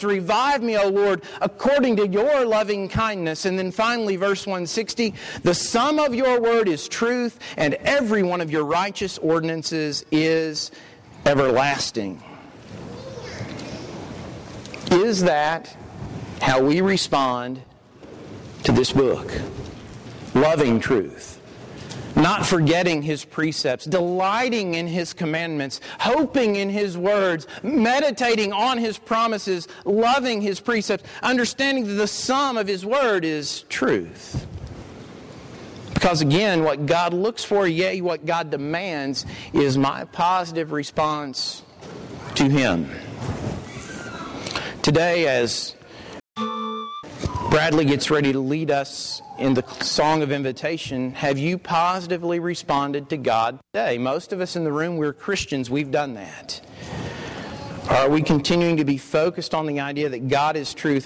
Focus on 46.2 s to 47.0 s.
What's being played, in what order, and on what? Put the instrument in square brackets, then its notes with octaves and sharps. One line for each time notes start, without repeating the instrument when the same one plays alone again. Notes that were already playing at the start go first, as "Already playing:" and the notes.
[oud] A3 B4 [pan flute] D6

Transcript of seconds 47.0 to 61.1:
Bradley gets ready to lead us in the song of invitation. Have you positively responded to God today? Most of us in the room, we're Christians, we've done that. Are we continuing to be focused on the idea that God is truth?